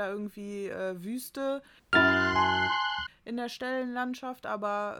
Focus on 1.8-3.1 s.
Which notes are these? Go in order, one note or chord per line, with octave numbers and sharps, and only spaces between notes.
F#2 E4 C6 F6 F#6 A6
G#5 A5